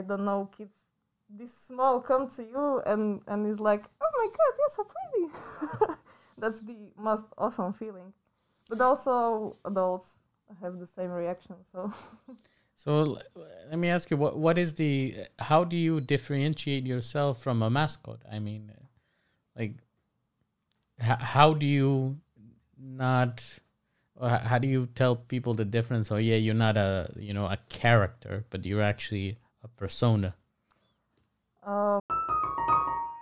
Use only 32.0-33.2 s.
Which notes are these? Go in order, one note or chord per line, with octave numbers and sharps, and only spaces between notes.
E6
D#6
C#6
A#5
D#6
C#6
A#5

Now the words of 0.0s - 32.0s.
don't know kids this small come to you and and is like, oh my god, you're so pretty. That's the most awesome feeling. But also adults have the same reaction. So So let me ask you, what what is the? How do you differentiate yourself from a mascot? I mean, like, how do you not? How do you tell people the difference? Oh, yeah, you're not a you know a character, but you're actually a persona. Uh,